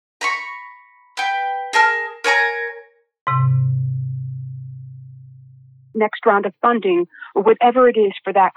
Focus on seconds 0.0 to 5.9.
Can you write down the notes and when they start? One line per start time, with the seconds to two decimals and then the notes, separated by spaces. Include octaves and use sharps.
0.21 A#5 B5 C#6
1.17 B4 G5
1.73 G#4 A#4 A5 F6
2.24 A#4 C#5 G#5 A#5
3.27 G#2 C3